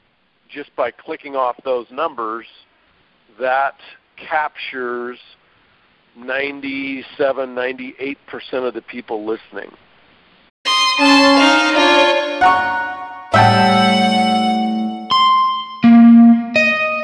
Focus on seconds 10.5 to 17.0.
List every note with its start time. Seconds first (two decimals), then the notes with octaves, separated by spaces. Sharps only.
10.65 C6 D#6
11.00 C#4 A5 C6
11.37 D#4 F5
11.75 D4 F4 C#5
12.41 F#5 A#5 C#6
13.34 A2 G3 D#5 E5 F#5 G5 A5
15.11 C6
15.84 A#3
16.56 D#5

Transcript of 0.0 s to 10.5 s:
just by clicking off those numbers, that captures 97, 98% of the people listening.